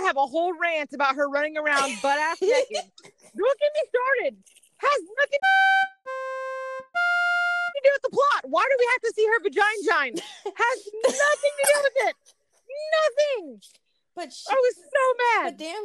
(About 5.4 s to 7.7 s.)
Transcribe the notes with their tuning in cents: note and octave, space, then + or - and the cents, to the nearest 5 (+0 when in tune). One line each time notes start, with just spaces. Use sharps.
G5 -25
C5 +5
F5 +10